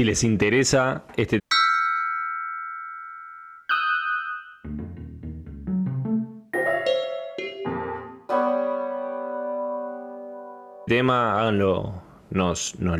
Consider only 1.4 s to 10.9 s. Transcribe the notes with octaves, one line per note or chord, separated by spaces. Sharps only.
E6 F6 G6 B6 C#7
D#6 E6 F#6 G6
D2
F2
D#1
D#2
C#2
F#3
C3
A3
F4 G4 C5 A#6
C#5 E5 F5
C5
G4
F2 A#2
G3 B3 G4 C#5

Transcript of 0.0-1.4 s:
les interesa este